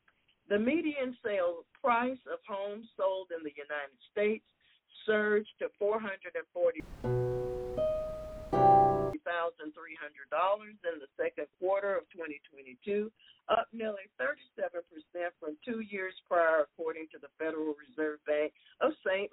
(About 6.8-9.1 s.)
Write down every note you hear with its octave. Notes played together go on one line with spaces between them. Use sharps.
B2
D#5
G2 C3 F#3 E4 G4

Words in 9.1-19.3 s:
in the second quarter of 2022, up nearly 37% from two years prior, according to the Federal Reserve Bank of St.